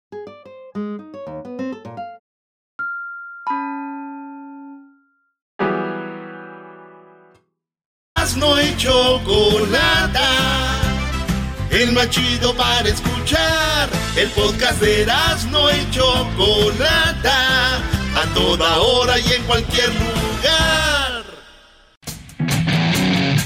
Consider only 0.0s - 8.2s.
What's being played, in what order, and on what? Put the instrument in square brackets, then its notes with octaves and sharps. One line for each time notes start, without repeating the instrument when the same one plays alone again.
[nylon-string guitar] G#4
D5
C5
G#3
D#4
C#5
D#2
B3
C4
A4
A#2
F5
[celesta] F6
[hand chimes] C#4 A5 [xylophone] B5
[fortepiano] E3 F#3 G3 B3 G4 G#4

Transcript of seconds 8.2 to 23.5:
no y Chocolata. El más chido para escuchar. El podcast de no y Chocolata. A toda hora y en cualquier lugar.